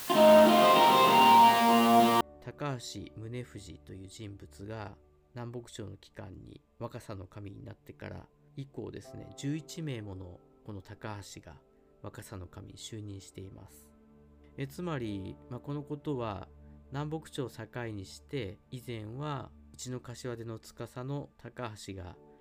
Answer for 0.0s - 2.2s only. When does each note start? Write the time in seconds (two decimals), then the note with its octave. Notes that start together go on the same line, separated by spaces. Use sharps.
0.10 F4
0.15 A3 D#4
0.45 G3 F4
0.61 C5
0.76 G3 A#4
0.92 C5
1.07 A#2 A#4
1.38 A#3
1.69 A#2
2.00 A#3